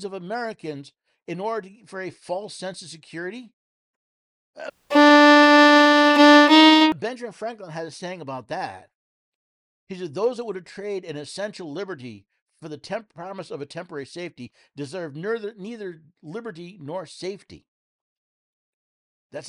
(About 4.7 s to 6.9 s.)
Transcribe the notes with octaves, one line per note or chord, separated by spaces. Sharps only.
D4
D4
D#4